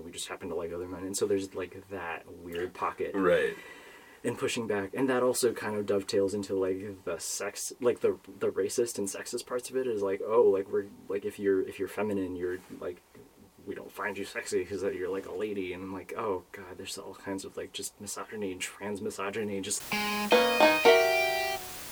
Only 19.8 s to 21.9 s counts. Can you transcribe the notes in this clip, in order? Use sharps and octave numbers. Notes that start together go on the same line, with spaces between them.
G#3
A#3 C#4 B4 D#5
D#3 D#4 G#5
F#4 G4 A#4 E5 A#5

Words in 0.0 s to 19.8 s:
We just happen to like other men, and so there's like that weird pocket Right. and pushing back, and that also kind of dovetails into like the sex, like the the racist and sexist parts of it is like oh like we're like if you're if you're feminine you're like we don't find you sexy because you're like a lady. And I'm like oh god there's all kinds of like just misogyny trans misogyny just